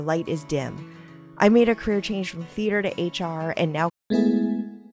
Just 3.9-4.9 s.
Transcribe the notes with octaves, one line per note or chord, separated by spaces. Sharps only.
G#3 A3 B3 E4 G#4